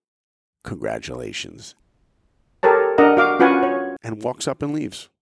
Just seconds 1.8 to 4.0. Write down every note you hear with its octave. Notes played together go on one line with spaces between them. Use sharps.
G4 A4 A#4 C#5 A5
D4 A#4 D#5 F#5 A#5
F#4 F5 D6
C#4 F4 F#4 B4 F#5 G#5
C#5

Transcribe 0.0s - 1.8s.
Congratulations.